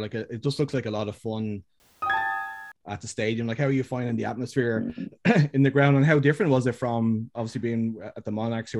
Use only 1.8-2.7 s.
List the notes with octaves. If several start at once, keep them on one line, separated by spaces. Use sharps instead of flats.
G5 A5 D#6 G#6 A6